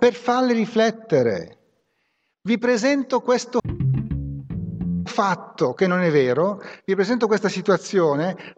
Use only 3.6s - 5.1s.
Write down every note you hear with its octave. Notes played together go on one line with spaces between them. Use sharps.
A2 F4
C3
A3 F4
C#2
A1 F#2
F2